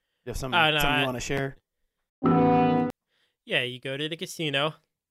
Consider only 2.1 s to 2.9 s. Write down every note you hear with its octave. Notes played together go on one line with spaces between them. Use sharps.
A1 D#3 B3 G4 E6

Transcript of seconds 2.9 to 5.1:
Yeah, you go to the casino,